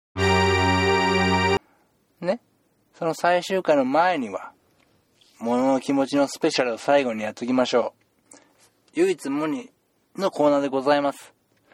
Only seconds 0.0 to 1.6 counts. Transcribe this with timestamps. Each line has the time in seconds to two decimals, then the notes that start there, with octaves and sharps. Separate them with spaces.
0.15 F#2 G4 A#5 D7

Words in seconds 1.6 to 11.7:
ね？その最終回の前には、物の気持ちのスペシャルを最後にやっときましょう。唯一無二のコーナーでございます。